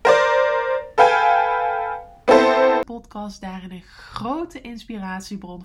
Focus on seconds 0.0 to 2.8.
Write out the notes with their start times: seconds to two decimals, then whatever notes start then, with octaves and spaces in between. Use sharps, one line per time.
0.05 A#4 C5 D5
0.98 A4 B4 F5 G5 G#5
2.28 B3 C4 E4 A4 C5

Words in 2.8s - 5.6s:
podcast daarin een grote inspiratiebron